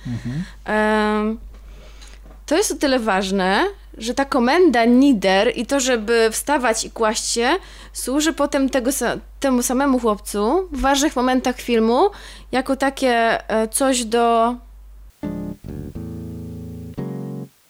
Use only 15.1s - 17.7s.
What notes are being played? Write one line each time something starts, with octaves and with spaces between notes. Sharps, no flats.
D1 F3 G#3 D4
F#1 D2
E2 A2
C#3 F#3 G#3 A#3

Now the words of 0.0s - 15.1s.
Mhm. E, to jest o tyle ważne, że ta komenda nider i to, żeby wstawać i kłaść się, służy potem tego, temu samemu chłopcu w ważnych momentach filmu jako takie e, coś do